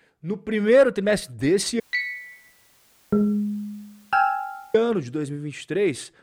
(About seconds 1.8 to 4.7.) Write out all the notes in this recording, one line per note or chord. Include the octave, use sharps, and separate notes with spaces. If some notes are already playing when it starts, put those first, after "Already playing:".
B6 C#7
G#3
G5 G#5 E6 F6